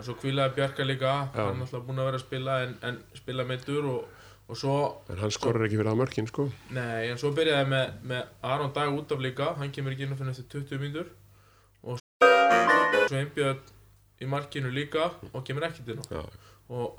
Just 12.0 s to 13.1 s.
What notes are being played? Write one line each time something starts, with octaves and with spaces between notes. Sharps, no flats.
G3 C#4 A#4 B4 F5 D#6 G6
F#2 F3 A#3
D#3 E3 D4 C6 C#6 A6 A#6
G#2 A3 B4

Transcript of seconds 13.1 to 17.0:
svo einbjöð í markinu líka og kemur ekkert inn á. Já. og,